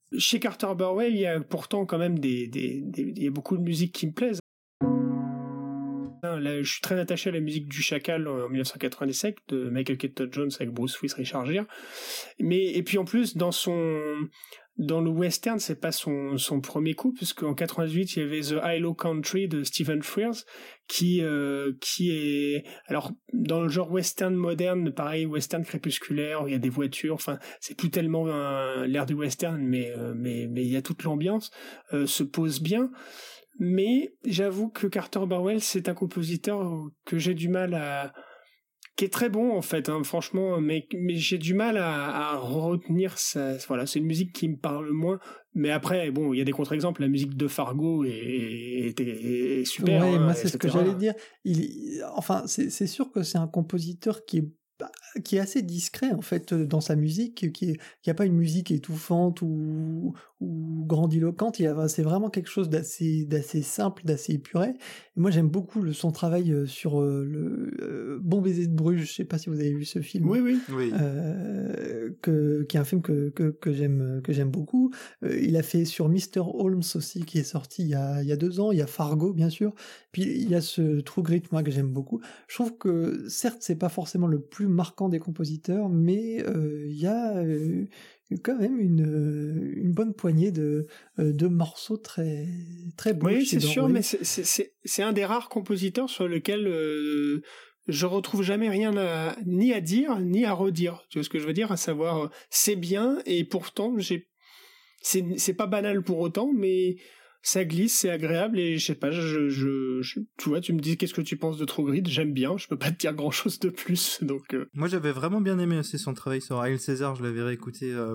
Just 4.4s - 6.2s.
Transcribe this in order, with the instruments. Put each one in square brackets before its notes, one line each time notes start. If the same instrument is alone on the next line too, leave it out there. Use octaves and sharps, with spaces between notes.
[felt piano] C#3 B3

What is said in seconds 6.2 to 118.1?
Hein. Je suis très attaché à la musique du Chacal en 1997 de Michael Keaton Jones avec Bruce Willis, Richard Gere. Mais et puis en plus dans son dans le western, c'est pas son, son premier coup, puisque en 98, il y avait The Hilo Country de Stephen Frears, qui, euh, qui est, alors, dans le genre western moderne, pareil, western crépusculaire, il y a des voitures, enfin, c'est plus tellement l'air du western, mais, euh, mais, mais il y a toute l'ambiance, euh, se pose bien. Mais j'avoue que Carter Barwell, c'est un compositeur que j'ai du mal à, qui est très bon en fait, hein, franchement, mais, mais j'ai du mal à, à retenir ça. Voilà, c'est une musique qui me parle moins. Mais après, bon, il y a des contre-exemples. La musique de Fargo est, est, super. Ouais, hein, moi c'est ce que j'allais dire. Il, enfin, c'est sûr que c'est un compositeur qui est qui est assez discret en fait dans sa musique, qui est, a pas une musique étouffante ou, ou grandiloquente. c'est vraiment quelque chose d'assez, d'assez simple, d'assez épuré. Et moi, j'aime beaucoup le, son travail euh, sur euh, le euh, Bon baiser de Bruges. Je sais pas si vous avez vu ce film. Oui, oui, oui. que, qui est un film que que, que j'aime que j'aime beaucoup. il a fait sur Mr Holmes aussi, qui est sorti il y a il y a deux ans. Il y a Fargo, bien sûr. Puis il y a ce True Grit, moi que j'aime beaucoup. Je trouve que certes, c'est pas forcément le plus marquant des compositeurs, mais il euh, y a euh, quand même une, euh, une bonne poignée de, de morceaux très, très beaux. Oui, c'est sûr, mais c'est un des rares compositeurs sur lequel je retrouve jamais rien à, ni à dire, ni à redire. Tu vois ce que je veux dire? À savoir, c'est bien, et pourtant, j'ai, c'est pas banal pour autant, mais ça glisse, c'est agréable et je sais pas, tu vois, tu me dis qu'est-ce que tu penses de True j'aime bien, je peux pas te dire grand chose de plus, donc. Euh. Moi, j'avais vraiment bien aimé aussi son travail sur Ariel César, je l'avais réécouté euh,